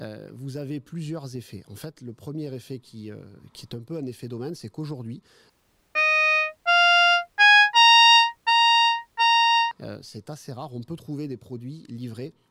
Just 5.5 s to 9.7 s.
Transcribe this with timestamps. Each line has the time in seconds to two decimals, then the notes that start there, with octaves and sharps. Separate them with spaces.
5.95 D#5
6.67 F5
7.39 G#5
7.75 A#5
8.47 A#5
9.19 A#5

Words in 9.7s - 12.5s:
c'est assez rare, on peut trouver des produits livrés